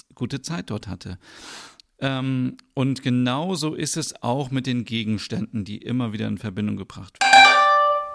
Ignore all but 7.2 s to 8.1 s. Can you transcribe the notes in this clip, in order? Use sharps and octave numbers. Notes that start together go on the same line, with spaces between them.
G5
G5
D5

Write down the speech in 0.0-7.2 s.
gute Zeit dort hatte. Ähm, und genauso ist es auch mit den Gegenständen, die immer wieder in Verbindung gebracht